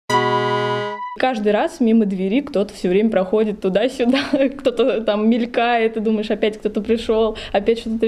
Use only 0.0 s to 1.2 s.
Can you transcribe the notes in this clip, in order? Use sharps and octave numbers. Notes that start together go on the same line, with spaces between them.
B2 G#3 F#4 B5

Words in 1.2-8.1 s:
каждый раз мимо двери кто-то все время проходит туда-сюда, кто-то там мелькает, и думаешь, опять кто-то пришел, опять что-то